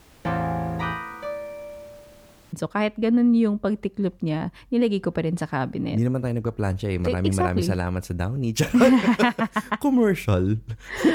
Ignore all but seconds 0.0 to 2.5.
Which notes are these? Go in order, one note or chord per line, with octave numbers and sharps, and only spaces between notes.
A1 E2 C4 A4 F5 D6
A#5 B5 D6 D#6 F#6 G6
D5